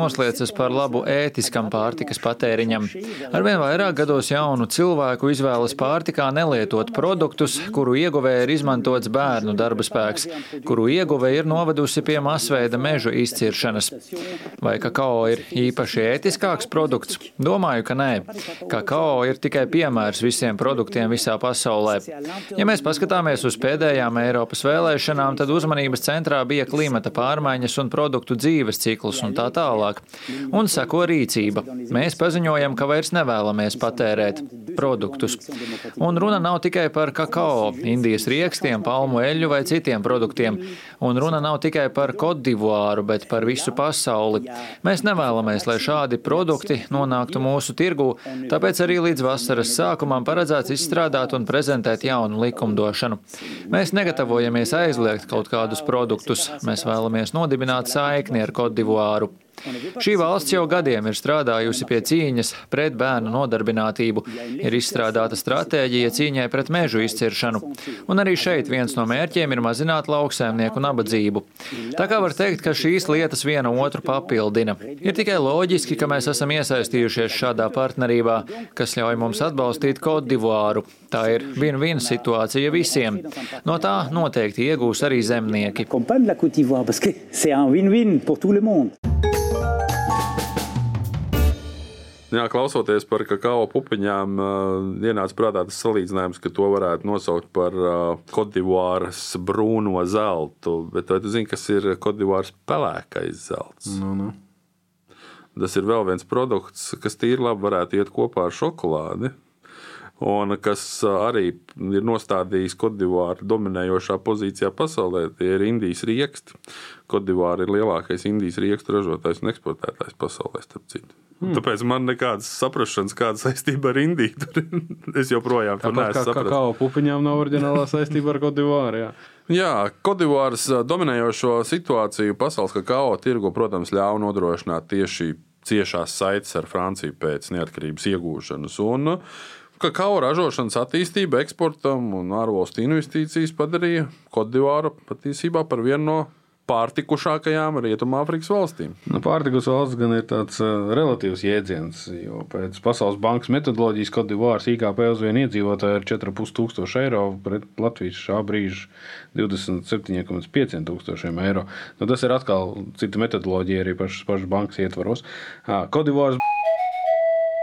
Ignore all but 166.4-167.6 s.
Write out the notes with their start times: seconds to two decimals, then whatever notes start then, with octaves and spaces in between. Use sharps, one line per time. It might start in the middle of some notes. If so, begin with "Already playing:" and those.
Already playing: G#5
166.64 E5
166.77 F#5
166.92 F#5
167.05 E5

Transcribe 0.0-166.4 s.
noslēdzas par labu ētiskam pārtikas patēriņam. Arvien vairāk gados jaunu cilvēku izvēlas pārtikā nelietot produktus, kuru kuru ieguvēja ir izmantots bērnu darba spēks, kuru ieguvēja ir novedusi pie masveida mežu izciršanas. Vai kakao ir īpaši ētiskāks produkts? Domāju, ka nē. Kakao ir tikai piemērs visiem produktiem visā pasaulē. Ja mēs paskatāmies uz pēdējām Eiropas vēlēšanām, tad uzmanības centrā bija klimata pārmaiņas un produktu dzīves cikls un tā tālāk. Un seko rīcība. Mēs paziņojam, ka vairs nevēlamies patērēt produktus. Un runa nav tikai par kakao. Indijas riekstiem, palmu eļļu vai citiem produktiem. Un runa nav tikai par Kodivāru, bet par visu pasauli. Mēs nevēlamies, lai šādi produkti nonāktu mūsu tirgū, tāpēc arī līdz vasaras sākumam paredzēts izstrādāt un prezentēt jaunu likumdošanu. Mēs negatavojamies aizliegt kaut kādus produktus, mēs vēlamies nodibināt saikni ar Kodivāru. Šī valsts jau gadiem ir strādājusi pie cīņas pret bērnu nodarbinātību, ir izstrādāta stratēģija cīņai pret mežu izciršanu, un arī šeit viens no mērķiem ir mazināt lauksēmnieku nabadzību. Tā kā var teikt, ka šīs lietas viena otru papildina. Ir tikai loģiski, ka mēs esam iesaistījušies šādā partnerībā, kas ļauj mums atbalstīt Kodivāru. Tā ir win-win situācija visiem. No tā noteikti iegūs arī zemnieki. Jā, klausoties par kakao pupiņām, ienāca prātā tas salīdzinājums, ka to varētu nosaukt par Kodivāras brūno zeltu. Bet vai tu zini, kas ir Kodivāras pelēkais zelts? Nu, nu. Tas ir vēl viens produkts, kas tīri labi varētu iet kopā ar šokolādi. Un kas arī ir nostādījis Kodivāru dominējošā pozīcijā pasaulē, tie ir Indijas rieksti. Kodivāra ir lielākais Indijas riekstu ražotājs un eksportētājs pasaulē, starp citu. Hmm. Tāpēc man nekādas saprāšanas, kāda saistība ar Indiju. es joprojām to neesmu sapratis. Kā kakao pupiņām nav oriģinālā saistība ar Kodivāru. Jā. Jā, Kodivāras dominējošo situāciju pasaules kakao tirgu, protams, ļāva nodrošināt tieši ciešās saites ar Franciju pēc neatkarības iegūšanas. Un kakao ražošanas attīstība, eksportam un ārvalstu investīcijas padarīja Kodivāru patiesībā par vienu no pārtikušākajām Rietumāfrikas valstīm. Nu, pārtikus valsts gan ir tāds uh, relatīvs jēdziens, jo pēc Pasaules bankas metodoloģijas Kodivārs IKP uz vienu iedzīvotāju ir 4,5 tūkstoši eiro, pret Latvijas šā brīža 27,5 tūkstošiem eiro. Nu, tas ir atkal cita metodoloģija arī pašas, pašas bankas ietvaros. Kodivārs